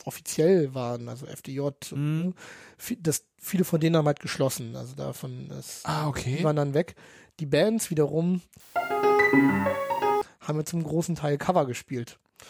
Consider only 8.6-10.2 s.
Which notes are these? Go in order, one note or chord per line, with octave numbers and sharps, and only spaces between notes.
F5
G#4
G#4
B6
C#3
G2
C#5
A#5
G#4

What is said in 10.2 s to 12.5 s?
haben jetzt zum großen Teil Cover gespielt.